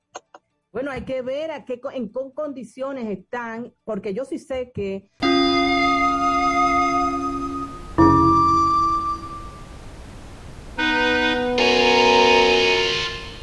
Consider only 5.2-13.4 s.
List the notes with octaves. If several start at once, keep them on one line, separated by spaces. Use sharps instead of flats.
C#4 F4 F5 D#6
F1 C#3 E4 D6
B3 D#4 B4
F#2 F4 C#5 G#5 A#5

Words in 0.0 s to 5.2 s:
Bueno, hay que ver a qué en qué condiciones están, porque yo sí sé que